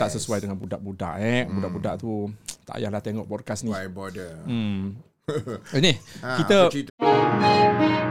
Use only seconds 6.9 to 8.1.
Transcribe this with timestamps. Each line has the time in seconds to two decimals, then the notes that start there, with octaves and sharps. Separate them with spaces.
7.02 D3 A#3 D#4 G#4
7.12 B2
7.21 A#2
7.32 G#2
7.40 F#2 G#4 D#5 G#5
7.80 D#4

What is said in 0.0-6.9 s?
tak sesuai dengan budak-budak eh. Budak-budak tu tak payahlah tengok podcast ni. Why bother? Hmm. Eh, ni Ha, kita